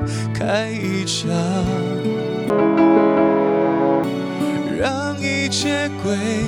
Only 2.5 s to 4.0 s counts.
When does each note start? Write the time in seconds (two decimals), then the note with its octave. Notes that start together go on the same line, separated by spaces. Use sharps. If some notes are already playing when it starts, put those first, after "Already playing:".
Already playing: C#3 E3 G#3
2.58 E4
2.77 E4
2.96 G#3
3.17 E4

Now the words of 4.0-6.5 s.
一切归